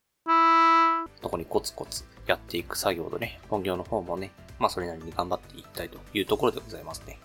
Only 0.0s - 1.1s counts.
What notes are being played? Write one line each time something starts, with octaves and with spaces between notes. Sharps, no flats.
E4